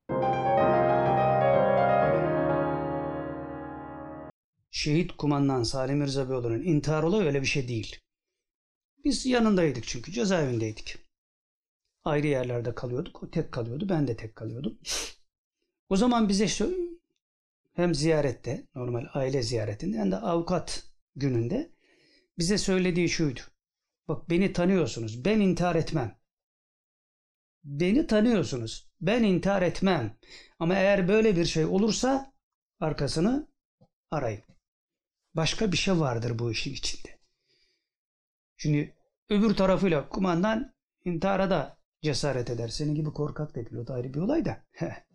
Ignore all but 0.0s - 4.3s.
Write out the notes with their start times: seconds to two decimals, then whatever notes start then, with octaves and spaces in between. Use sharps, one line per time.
0.09 C2 C3 F3 G#3 C5
0.22 G5
0.33 G5
0.45 C#5
0.57 C2 C3 F3 G#3 D#5
0.73 F5
0.89 G#5
1.06 C#2 C3 G3 G5
1.17 D#5
1.30 F5
1.41 C#5
1.53 C#2 C3 G3 C5
1.65 C#5
1.77 F5
1.89 D#5
2.01 D#2 C#3 G#3 C#5
2.13 F4
2.25 D#4
2.37 C#4
2.49 C#3 G#3 C#4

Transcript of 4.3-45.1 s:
şehit kumandan Salim Mirza Beyoğlu'nun intihar olayı öyle bir şey değil. Biz yanındaydık çünkü cezaevindeydik. Ayrı yerlerde kalıyorduk. O tek kalıyordu. Ben de tek kalıyordum. O zaman bize şu hem ziyarette normal aile ziyaretinde hem de avukat gününde bize söylediği şuydu. Bak beni tanıyorsunuz. Ben intihar etmem. Beni tanıyorsunuz. Ben intihar etmem. Ama eğer böyle bir şey olursa arkasını arayın. Başka bir şey vardır bu işin içinde. Şimdi öbür tarafıyla kumandan intihara da cesaret eder. Senin gibi korkak da ayrı bir olay da.